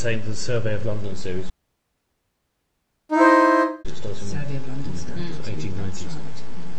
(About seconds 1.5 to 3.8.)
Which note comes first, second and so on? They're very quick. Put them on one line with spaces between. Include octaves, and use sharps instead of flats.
D#4 E4 C5 D#5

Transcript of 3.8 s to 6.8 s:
which started in Survey of London 1890s.